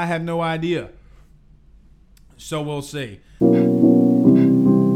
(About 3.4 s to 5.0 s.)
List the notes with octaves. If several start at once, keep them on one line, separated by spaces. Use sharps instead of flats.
B2 F#3 A#3 C#4 E4
B2 F#3 A#3 C#4 E4
C3 E3 G3 C4
C3 E3 G3 C4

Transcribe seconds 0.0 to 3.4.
I have no idea. So we'll see.